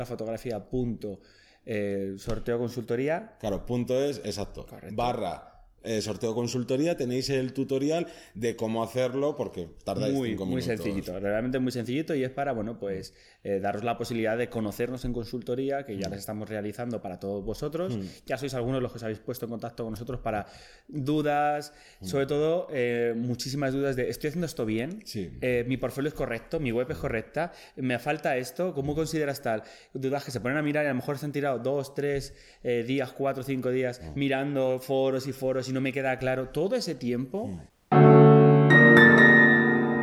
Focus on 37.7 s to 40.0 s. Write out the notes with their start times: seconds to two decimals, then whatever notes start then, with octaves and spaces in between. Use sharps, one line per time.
37.92 D3 F#3 A3 C#4
38.70 F3 A#3 D4 A#6
38.97 A6
39.18 A#6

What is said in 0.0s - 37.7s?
la fotografía punto eh, sorteo consultoría Claro, punto es, exacto. Correcto. Barra eh, sorteo consultoría, tenéis el tutorial de cómo hacerlo, porque tardáis muy, cinco muy minutos. sencillito, realmente muy sencillito y es para, bueno, pues eh, daros la posibilidad de conocernos en consultoría, que Mm. ya les estamos realizando para todos vosotros. Ya sois algunos los que os habéis puesto en contacto con nosotros para dudas, Mm. sobre todo eh, muchísimas dudas de, ¿estoy haciendo esto bien? Sí. Eh, ¿Mi portfolio es correcto? ¿Mi web es correcta? ¿Me falta esto? ¿Cómo consideras tal? Dudas que se ponen a mirar y a lo mejor se han tirado dos, tres días, cuatro, cinco días Ah. mirando foros y foros y no me queda claro. Todo ese tiempo Mm.